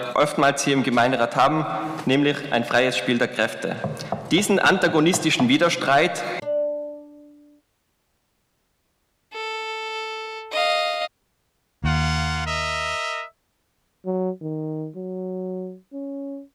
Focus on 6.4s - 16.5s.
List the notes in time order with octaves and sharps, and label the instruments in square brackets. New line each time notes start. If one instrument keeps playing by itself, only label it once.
[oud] D4
[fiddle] A4
D#5 F5
[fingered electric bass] D#2 [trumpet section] A#3 F4 F#5
[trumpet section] A#4 D#5 E5
[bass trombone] F#3
D#3
F#3
C#4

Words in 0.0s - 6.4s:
oftmals hier im Gemeinderat haben, nämlich ein freies Spiel der Kräfte. Diesen antagonistischen Widerstreit,